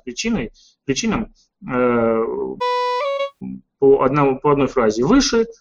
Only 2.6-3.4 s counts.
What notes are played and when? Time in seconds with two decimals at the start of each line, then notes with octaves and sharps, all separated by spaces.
2.61 B4
3.01 D5
3.04 C#5
3.19 C#5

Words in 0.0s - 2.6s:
причиной, причинам, э,